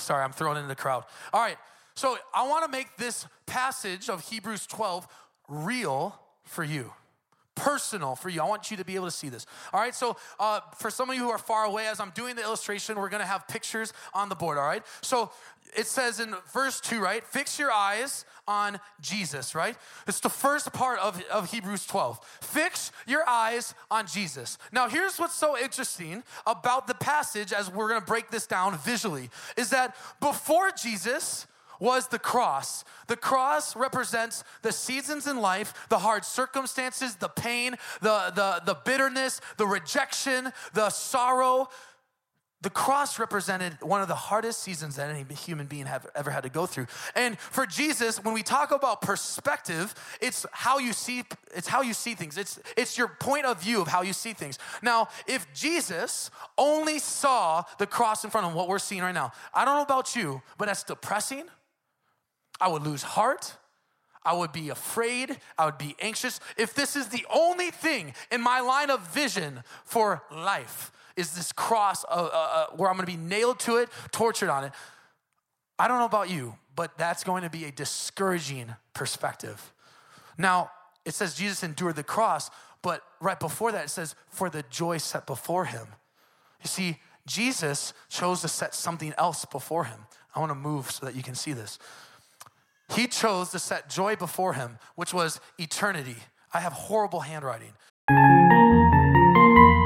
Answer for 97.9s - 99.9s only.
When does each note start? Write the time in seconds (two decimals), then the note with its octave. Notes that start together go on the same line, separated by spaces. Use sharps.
98.08 C#3 G#5
98.17 A5
98.24 G#5
98.29 F3
98.50 A#3 A#5
98.71 E2
98.93 C#3 A5
99.14 F3 A#5
99.35 A#3 C6
99.56 E2 B5